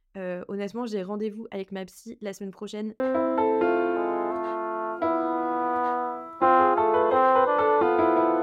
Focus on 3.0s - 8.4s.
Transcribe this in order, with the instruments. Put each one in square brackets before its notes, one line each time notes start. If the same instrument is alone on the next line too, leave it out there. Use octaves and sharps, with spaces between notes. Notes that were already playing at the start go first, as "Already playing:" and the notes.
Already playing: [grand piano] C4
E4
A4
[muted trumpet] A3 [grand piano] F4
[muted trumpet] G#3
A3
[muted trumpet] B3 [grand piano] E4
[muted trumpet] C4 [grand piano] F4
[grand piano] G#4
[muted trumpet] A3 [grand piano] A4
[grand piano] B4
[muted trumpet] C4 [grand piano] C5
[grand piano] B4
[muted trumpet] D4
[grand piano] A4
[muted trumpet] B3 [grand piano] F4
[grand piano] E4
E4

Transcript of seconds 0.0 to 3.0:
Euh, honnêtement, j'ai rendez-vous avec ma psy la semaine prochaine.